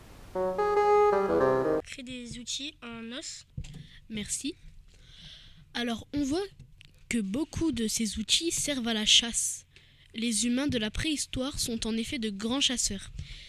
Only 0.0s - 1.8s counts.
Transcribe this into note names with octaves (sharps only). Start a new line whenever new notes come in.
F#3
G#4
G#4
G3
E2
C3
D#3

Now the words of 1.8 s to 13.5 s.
créer des outils en os. Merci. Alors, on voit que beaucoup de ces outils servent à la chasse. Les humains de la préhistoire sont en effet de grands chasseurs.